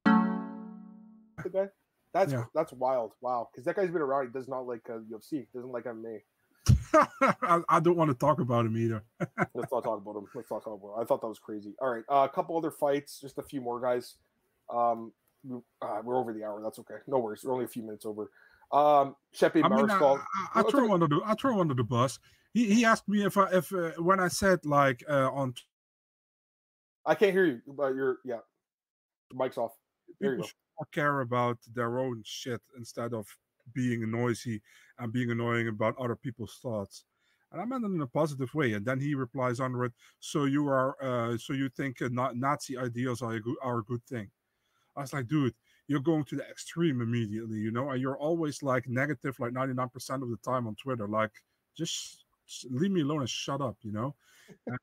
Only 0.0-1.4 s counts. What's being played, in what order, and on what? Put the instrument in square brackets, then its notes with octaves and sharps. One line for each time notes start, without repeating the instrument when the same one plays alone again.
[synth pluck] F#3 A3 C#4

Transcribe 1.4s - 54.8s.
That the guy? That's yeah. that's wild. Wow, because that guy's been around. He does not like uh, UFC. Doesn't like MMA. I, I, don't want to talk about him either. Let's not talk about him. Let's not talk about. Him. I thought that was crazy. All right, uh, a couple other fights. Just a few more guys. Um, uh, we're over the hour. That's okay. No worries. We're only a few minutes over. Um, Chepe I mean, I, I, I throw under the I throw under the bus. He he asked me if I if uh, when I said like uh, on. I can't hear you, but you're yeah. Mic's off. There you go. care about their own shit instead of being noisy and being annoying about other people's thoughts. And I meant it in a positive way. And then he replies under it, "So you are, uh, so you think uh, Nazi ideals are a good, are a good thing?" I was like, "Dude, you're going to the extreme immediately, you know, and you're always like negative like 99% of the time on Twitter. Like, just leave me alone and shut up, you know.